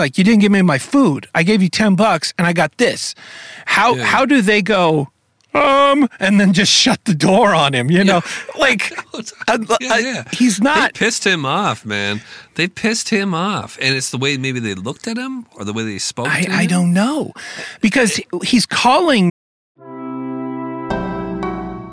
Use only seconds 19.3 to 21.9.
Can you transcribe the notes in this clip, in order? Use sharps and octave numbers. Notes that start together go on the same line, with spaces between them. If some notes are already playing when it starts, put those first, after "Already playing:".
C3 E4
A#1 F#3 G#3 C5 E5
F#4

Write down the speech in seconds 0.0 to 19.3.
like, you didn't give me my food. I gave you ten bucks and I got this. How Yeah. how do they go? Um, and then just shut the door on him. You know, like uh, Yeah, uh, yeah. he's not. They pissed him off, man. They pissed him off, and it's the way maybe they looked at him or the way they spoke. I, I don't know because he- he's calling